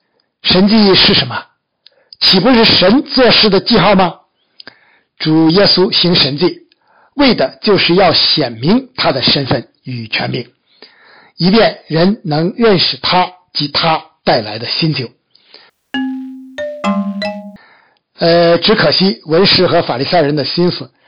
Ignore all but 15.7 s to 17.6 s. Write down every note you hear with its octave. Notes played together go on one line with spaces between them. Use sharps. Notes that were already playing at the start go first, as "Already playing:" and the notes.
C4
D5
G3 G#3 G#5 C6
D#5 G#5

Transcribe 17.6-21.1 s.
呃，只可惜文士和法利赛人的心思